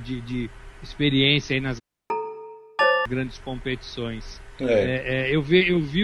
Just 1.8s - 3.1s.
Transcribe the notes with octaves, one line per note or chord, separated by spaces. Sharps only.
A4 A#5
C5 C#5 A5 D6 A6 F7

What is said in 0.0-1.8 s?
de, de experiência nas